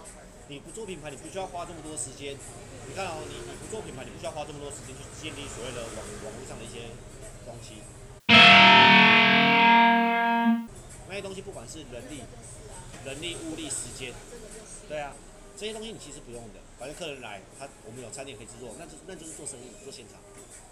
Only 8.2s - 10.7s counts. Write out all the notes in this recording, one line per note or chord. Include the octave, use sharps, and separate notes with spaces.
A#3 E5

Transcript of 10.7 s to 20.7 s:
那些东西不管是人力、人力、物力、时间，对啊，这些东西你其实不用的。反正客人来，他我们有餐点可以制作，那就那就是做生意，做现场。